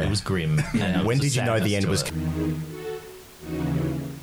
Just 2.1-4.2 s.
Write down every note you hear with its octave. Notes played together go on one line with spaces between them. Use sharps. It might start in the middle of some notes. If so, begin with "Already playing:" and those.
Already playing: E2 D#3
E4 G#4
F#4 A4
D#2 C#3 E3 D#4 F#4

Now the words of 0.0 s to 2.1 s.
it was grim. And it When a did you know the end was it.